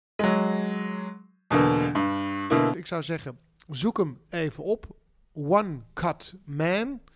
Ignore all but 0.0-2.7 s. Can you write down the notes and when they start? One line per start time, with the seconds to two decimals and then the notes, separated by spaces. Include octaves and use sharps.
0.19 F#3 G#3
1.50 E2 B2 D3 A#3
1.95 G2
2.50 B2 D3 A#3 E4